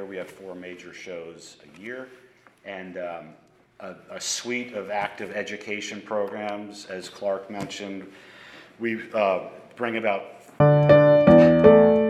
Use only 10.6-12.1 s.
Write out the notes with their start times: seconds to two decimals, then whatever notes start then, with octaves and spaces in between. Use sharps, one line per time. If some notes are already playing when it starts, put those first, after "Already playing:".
Already playing: D3 D5
10.89 D4 D5
11.27 E2 D5
11.64 A3 D5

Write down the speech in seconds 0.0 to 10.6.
We have four major shows a year and um, a, a, suite of active education programs. As Clark mentioned, we uh, bring about